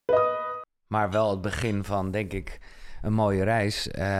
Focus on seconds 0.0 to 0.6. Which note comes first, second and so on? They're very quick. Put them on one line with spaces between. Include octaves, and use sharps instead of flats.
B4 D#5 D#6